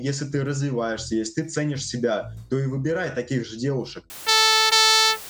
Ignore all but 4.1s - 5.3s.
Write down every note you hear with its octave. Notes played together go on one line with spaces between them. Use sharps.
A4
A4